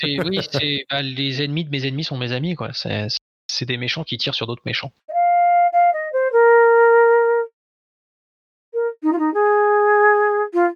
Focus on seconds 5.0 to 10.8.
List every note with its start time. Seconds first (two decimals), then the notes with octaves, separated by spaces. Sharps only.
5.08 D#5
5.13 F5
5.72 F5
5.93 D#5
6.12 C5
6.32 A#4
8.73 A#4
9.03 D#4
9.12 F4
9.18 D#4
9.34 G#4
10.53 F4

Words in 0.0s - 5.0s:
oui, bah, les ennemis de mes ennemis sont mes amis quoi. C'est des méchants qui tirent sur d'autres méchants.